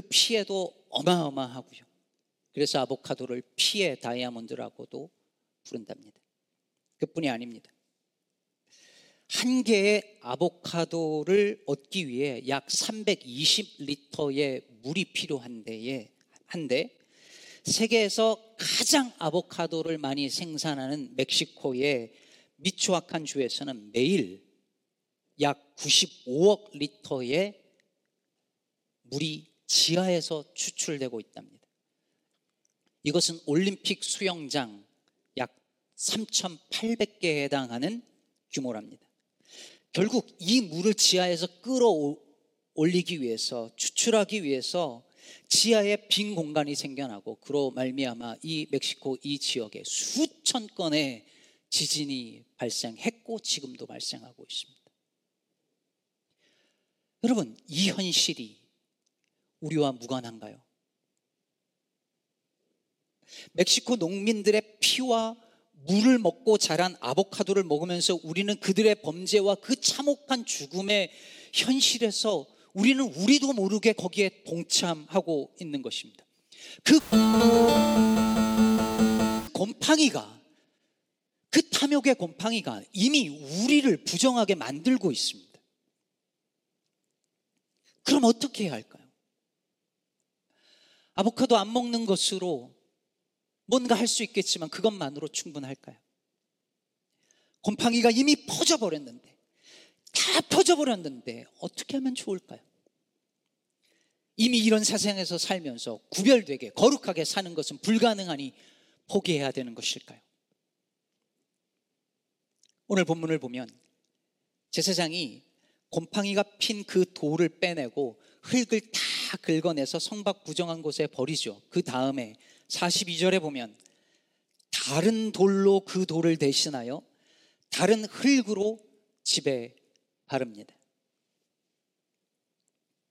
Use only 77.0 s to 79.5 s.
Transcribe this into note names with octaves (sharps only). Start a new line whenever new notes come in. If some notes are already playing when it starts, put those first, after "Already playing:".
A2 A3
A2
A#3
A2
D4
A2
A2
A2
A2
A2
A2
A2
A2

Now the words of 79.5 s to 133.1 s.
곰팡이가 그 탐욕의 곰팡이가 이미 우리를 부정하게 만들고 있습니다. 그럼 어떻게 해야 할까요? 아보카도 안 먹는 것으로 뭔가 할수 있겠지만 그것만으로 충분할까요? 곰팡이가 이미 퍼져버렸는데, 다 퍼져버렸는데, 어떻게 하면 좋을까요? 이미 이런 세상에서 살면서 구별되게, 거룩하게 사는 것은 불가능하니 포기해야 되는 것일까요? 오늘 본문을 보면 제사장이 곰팡이가 핀그 돌을 빼내고 흙을 다 긁어내서 성박 부정한 곳에 버리죠. 그 다음에 42절에 보면 다른 돌로 그 돌을 대신하여 다른 흙으로 집에 바릅니다.